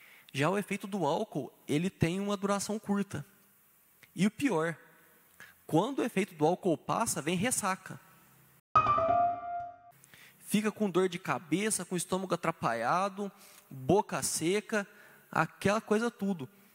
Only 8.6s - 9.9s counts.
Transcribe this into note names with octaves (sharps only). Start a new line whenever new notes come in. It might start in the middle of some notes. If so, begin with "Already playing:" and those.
D#6
D6
E5
F5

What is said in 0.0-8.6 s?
Já o efeito do álcool, ele tem uma duração curta. E o pior, quando o efeito do álcool passa, vem ressaca.